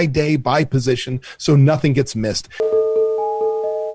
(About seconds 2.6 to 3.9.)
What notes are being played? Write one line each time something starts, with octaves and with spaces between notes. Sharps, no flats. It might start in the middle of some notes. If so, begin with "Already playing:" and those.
Already playing: A4 D#5
A4
A4
G#5
A4
D#5